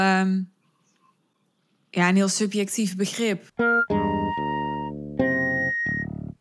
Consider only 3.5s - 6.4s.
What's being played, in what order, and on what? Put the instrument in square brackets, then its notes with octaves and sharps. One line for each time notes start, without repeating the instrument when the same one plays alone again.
[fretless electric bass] A#3 [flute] F6
[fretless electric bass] E2 G2 G#3 [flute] A#5
[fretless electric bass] D2
[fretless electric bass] F#1 C3 C4 [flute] A#6
[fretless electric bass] D1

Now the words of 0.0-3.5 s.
ehm, ja, een heel subjectief begrip.